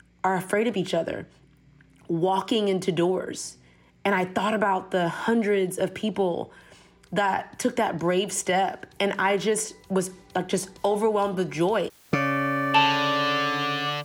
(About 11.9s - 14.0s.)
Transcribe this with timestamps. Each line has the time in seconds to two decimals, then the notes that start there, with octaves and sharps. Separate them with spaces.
12.13 C#3 D5
12.74 D3 A5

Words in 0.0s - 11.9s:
are afraid of each other walking into doors. And I thought about the hundreds of people that took that brave step and I just was like just overwhelmed with joy.